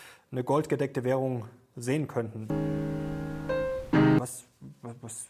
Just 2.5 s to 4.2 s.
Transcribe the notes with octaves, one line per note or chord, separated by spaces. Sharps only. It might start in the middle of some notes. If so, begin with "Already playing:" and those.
Already playing: D#3 G#3 C#4
C5
C3 D#3 G#3 D#4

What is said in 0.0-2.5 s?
eine goldgedeckte Währung sehen könnten,